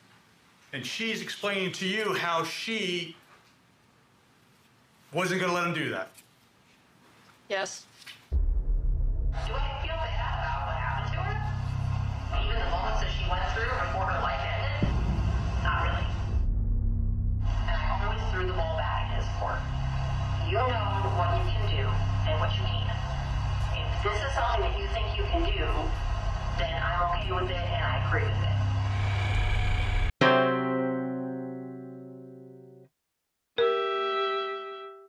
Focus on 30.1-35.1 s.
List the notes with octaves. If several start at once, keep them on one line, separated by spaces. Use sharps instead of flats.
C3 F#3 C4 G4 C5 C#5
G4 A#4 E5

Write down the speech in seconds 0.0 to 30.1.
And she's explaining to you how she wasn't going to let him do that. Yes. Do I feel bad about what happened to her? Even the moments that she went through before her life ended? Not really. And I always threw the ball back in his court. You know what you this is something that you think you can do, then I'm okay with it and I agree with it.